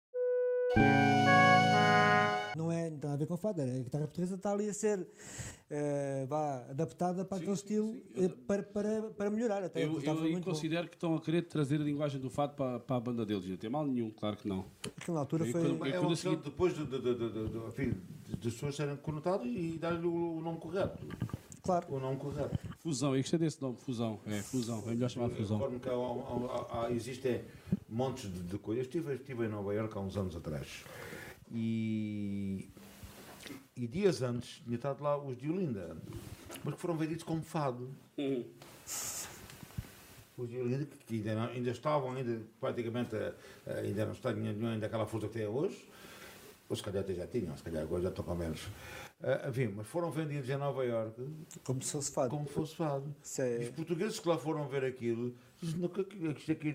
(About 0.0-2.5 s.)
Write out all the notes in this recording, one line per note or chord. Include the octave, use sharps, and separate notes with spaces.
B4
A2 C#3 F#5 G5
E3 C#5
G#3